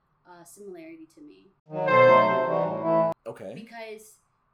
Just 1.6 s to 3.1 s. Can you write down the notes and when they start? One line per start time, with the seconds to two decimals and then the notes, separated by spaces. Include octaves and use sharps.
1.68 D#3 F#3
1.87 B2 A4 C5
2.06 F#3 A3 D#4
2.26 C3
2.44 E3 G3 D#4 F#4
2.63 A2
2.82 E3 A3 E4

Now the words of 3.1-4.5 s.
Okay. because